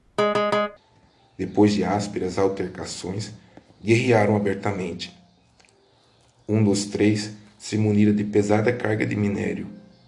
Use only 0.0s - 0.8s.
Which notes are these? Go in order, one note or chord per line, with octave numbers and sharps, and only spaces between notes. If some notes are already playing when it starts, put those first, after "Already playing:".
G#3
G#3
G#3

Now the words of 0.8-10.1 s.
Depois de ásperas altercações, guerrearam abertamente. Um dos três se munira de pesada carga de minério.